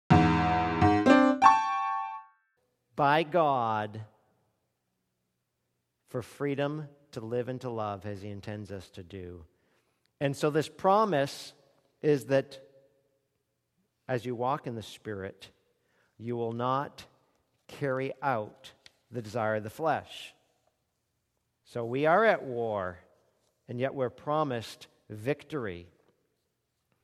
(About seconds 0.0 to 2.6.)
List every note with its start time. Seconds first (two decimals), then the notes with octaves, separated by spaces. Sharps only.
0.10 E2 G#2
0.81 G#2
1.06 C4 D4
1.42 G5 A5 C#6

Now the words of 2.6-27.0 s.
by God for freedom to live and to love as He intends us to do. And so, this promise is that as you walk in the Spirit, you will not carry out the desire of the flesh. So, we are at war, and yet we're promised victory.